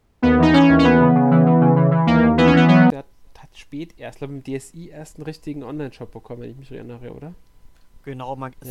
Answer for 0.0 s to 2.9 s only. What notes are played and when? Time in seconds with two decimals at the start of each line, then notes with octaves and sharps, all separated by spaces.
0.22 D#2 B3
0.39 E3 D#4
0.53 E3 C#4
0.69 D#2
0.79 C#4
0.84 E3 B3
1.00 C#3
1.15 C#3
1.31 E3
1.46 E3
1.61 C#3
1.76 E3
1.91 E3
2.07 D#2 A#3
2.22 D#2
2.38 E3 B3
2.47 C#4
2.53 E3 B3
2.68 F#3 B3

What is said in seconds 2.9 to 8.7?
Der hat hat spät erst, glaube ich, im DSI erst einen richtigen Online-Shop bekommen, wenn ich mich erinnere, oder? Genau, man, ja.